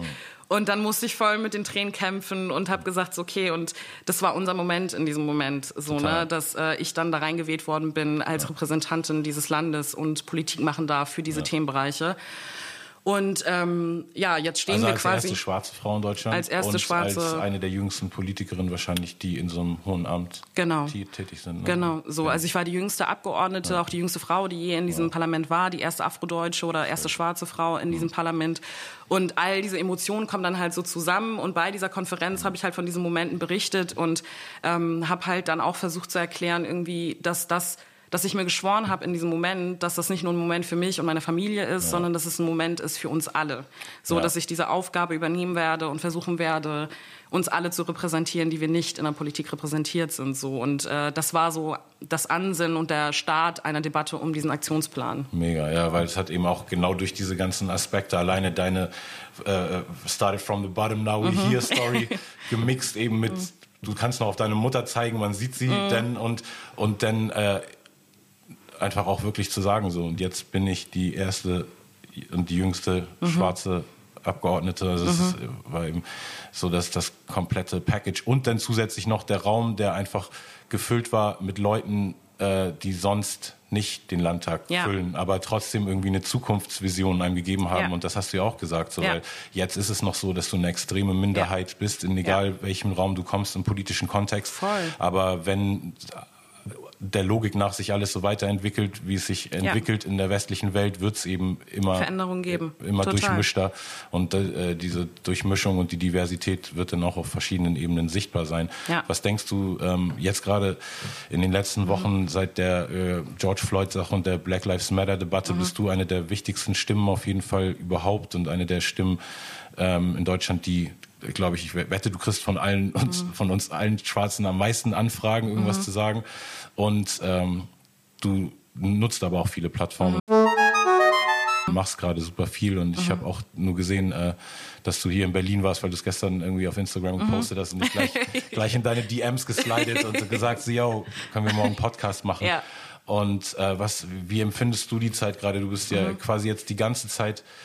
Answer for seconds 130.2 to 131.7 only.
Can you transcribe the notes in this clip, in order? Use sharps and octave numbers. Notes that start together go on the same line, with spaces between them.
A3
A#5
G#5
D#6
F#4
D#5
C6
A5
E6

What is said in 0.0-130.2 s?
Mhm. Und dann musste ich voll mit den Tränen kämpfen und habe gesagt, okay, und das war unser Moment in diesem Moment, so, ne, Total. ne, dass äh, ich dann da reingewählt worden bin als ja. Repräsentantin dieses Landes und Politik machen darf für diese ja. Themenbereiche. Und ähm, ja, jetzt stehen also wir quasi. Als erste schwarze Frau in Deutschland. Als erste und schwarze. Als eine der jüngsten Politikerinnen wahrscheinlich, die in so einem hohen Amt genau. tätig sind. Ne? Genau, so. Ja. Also ich war die jüngste Abgeordnete, ja. auch die jüngste Frau, die je in diesem ja. Parlament war, die erste Afrodeutsche oder erste schwarze Frau in diesem Parlament. Und all diese Emotionen kommen dann halt so zusammen. Und bei dieser Konferenz habe ich halt von diesen Momenten berichtet und ähm, habe halt dann auch versucht zu erklären, irgendwie, dass das dass ich mir geschworen habe in diesem Moment, dass das nicht nur ein Moment für mich und meine Familie ist, ja. sondern dass es ein Moment ist für uns alle. So, ja. dass ich diese Aufgabe übernehmen werde und versuchen werde, uns alle zu repräsentieren, die wir nicht in der Politik repräsentiert sind. So und äh, das war so das Ansinnen und der Start einer Debatte um diesen Aktionsplan. Mega, ja, weil es hat eben auch genau durch diese ganzen Aspekte alleine deine äh, started from the bottom now we mhm. here Story gemixt eben mit mhm. du kannst noch auf deine Mutter zeigen, man sieht sie mhm. denn und und dann äh, einfach auch wirklich zu sagen so und jetzt bin ich die erste und die jüngste mhm. schwarze Abgeordnete. Also es mhm. war eben so, dass das komplette Package und dann zusätzlich noch der Raum, der einfach gefüllt war mit Leuten, äh, die sonst nicht den Landtag ja. füllen, aber trotzdem irgendwie eine Zukunftsvision einem gegeben haben. Ja. Und das hast du ja auch gesagt, so, ja. weil jetzt ist es noch so, dass du eine extreme Minderheit bist, in egal welchem Raum du kommst im politischen Kontext. Voll. Aber wenn der Logik nach sich alles so weiterentwickelt, wie es sich entwickelt ja. in der westlichen Welt, wird es eben immer Veränderungen geben. Immer Total. durchmischter. Und äh, diese Durchmischung und die Diversität wird dann auch auf verschiedenen Ebenen sichtbar sein. Ja. Was denkst du ähm, jetzt gerade in den letzten mhm. Wochen mhm. seit der äh, George Floyd-Sache und der Black Lives Matter-Debatte mhm. bist du eine der wichtigsten Stimmen auf jeden Fall überhaupt und eine der Stimmen ähm, in Deutschland, die glaube ich, ich wette, du kriegst von allen uns, mhm. von uns allen Schwarzen am meisten Anfragen, irgendwas mhm. zu sagen. Und ähm, du nutzt aber auch viele Plattformen mhm.